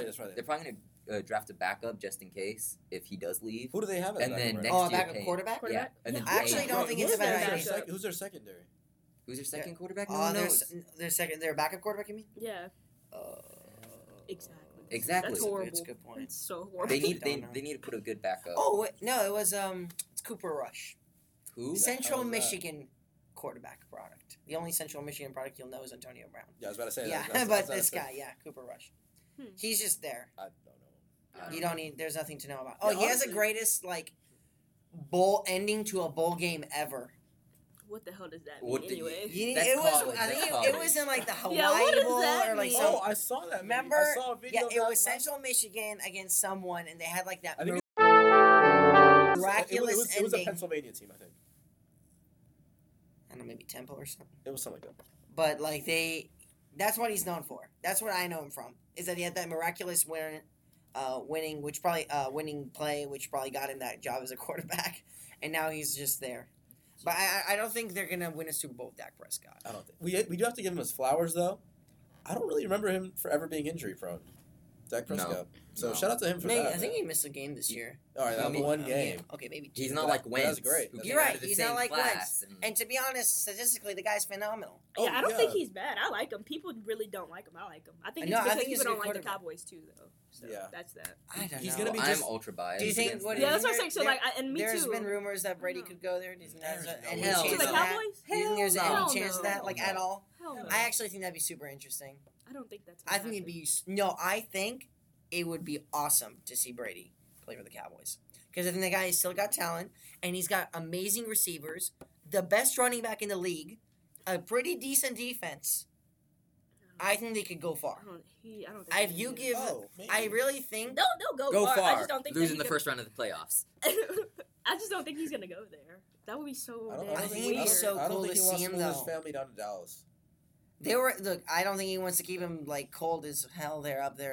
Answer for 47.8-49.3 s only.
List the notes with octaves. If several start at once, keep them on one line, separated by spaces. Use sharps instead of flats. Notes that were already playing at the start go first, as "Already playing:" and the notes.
A2 E3 A4
G4
F#2 D3 F#3 A4
G4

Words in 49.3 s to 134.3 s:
was, miraculous it was, it was, it was a. Pennsylvania team. I think I don't know, maybe Temple or something. it was something like that. But like they, that's what he's known for. That's what I know him from. Is that he had that miraculous win, uh, winning, which probably uh, winning play, which probably got him that job as a quarterback, and now he's just there. But I, I- don't think they're gonna win a Super Bowl with Dak Prescott. I don't think we we do have to give him his flowers though. I don't really remember him forever being injury prone. Dak No. Prescott. So No. shout out to him for Maybe, that. I think man. he missed a game this year. All right, that I was one Uh, game. Okay, maybe. two. He's not That- like Wentz. that's great. who That's You're right. He's not like class Wentz. and- And to be honest, statistically, the guy's phenomenal. Oh, yeah, I don't yeah. think he's bad. I like him. People really don't like him. I like him. I think No, it's I because think he's a people good don't like the. Cowboys too, though. So Yeah. that's that. I don't He's know. gonna be I'm ultra biased. Do you think? What. Yeah, that's what I'm saying. So, like, and me too. There's been rumors that Brady could go there. Do you think There's a, any chance of that? Cowboys? Do you there's any chance of that, like at all? I actually think that'd be super interesting. I don't think that's. I think it'd be no. I think it would be awesome to see Brady play for the Cowboys because I think the guy has still got talent and he's got amazing receivers, the best running back in the league, a pretty decent defense. I think they could go far. I don't. He. I don't think. If you give, Oh. I really think. they'll they'll go, Go far. far. I just don't think that Losing he the first round of the playoffs. I just don't think he's gonna go there. That would be so I don't, I think think, it'd be I don't- so cool think to he wants see to him, move his family down to Dallas. They were look. I don't think he wants to keep him like cold as hell there up there